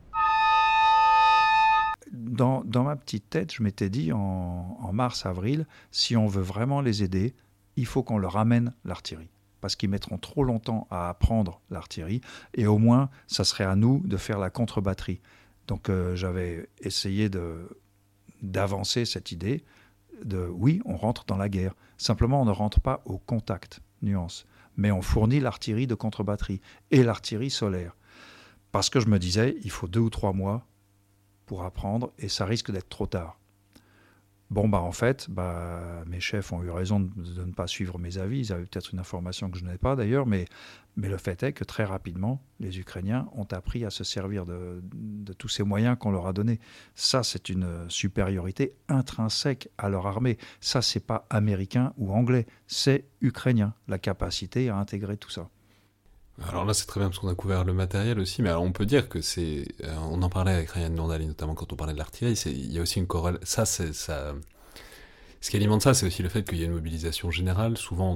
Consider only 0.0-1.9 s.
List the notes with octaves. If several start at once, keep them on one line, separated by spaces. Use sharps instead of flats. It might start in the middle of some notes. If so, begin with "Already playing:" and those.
A5 D#6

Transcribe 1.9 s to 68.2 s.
dans, ma petite tête, je m'étais dit en, mars-avril, si on veut vraiment les aider, il faut qu'on leur amène l'artillerie. Parce qu'ils mettront trop longtemps à apprendre l'artillerie, et au moins, ça serait à nous de faire la contre-batterie. Donc euh, j'avais essayé d'avancer cette idée de oui, on rentre dans la guerre. Simplement, on ne rentre pas au contact, nuance. Mais on fournit l'artillerie de contre-batterie et l'artillerie solaire. Parce que je me disais, il faut deux ou trois mois pour apprendre et ça risque d'être trop tard. Bon, bah en fait, bah, mes chefs ont eu raison de, ne pas suivre mes avis. Ils avaient peut-être une information que je n'avais pas d'ailleurs, mais, mais le fait est que très rapidement, les Ukrainiens ont appris à se servir de, de tous ces moyens qu'on leur a donnés. Ça, c'est une supériorité intrinsèque à leur armée. Ça, c'est pas américain ou anglais, c'est ukrainien, la capacité à intégrer tout ça. Alors là, c'est très bien parce qu'on a couvert le matériel aussi, mais alors on peut dire que c'est, euh, on en parlait avec Ryan Nordali, notamment quand on parlait de l'artillerie, il y a aussi une corrélation, ça, c'est, ça, ce qui alimente ça, c'est aussi le fait qu'il y a une mobilisation générale, souvent